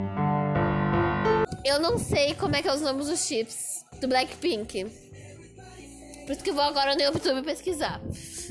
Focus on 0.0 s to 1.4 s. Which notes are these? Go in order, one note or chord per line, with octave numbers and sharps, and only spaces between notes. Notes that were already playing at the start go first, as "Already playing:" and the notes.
Already playing: G2
D3
G1
G1
A4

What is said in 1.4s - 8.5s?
Eu não sei como é que é os nomes dos chips do Blackpink. Por isso que eu vou agora no YouTube pesquisar.